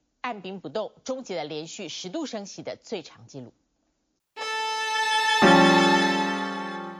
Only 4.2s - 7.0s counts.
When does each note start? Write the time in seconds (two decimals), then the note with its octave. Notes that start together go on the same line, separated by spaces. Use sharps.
4.38 A4 A5
5.42 F3 G3 C#4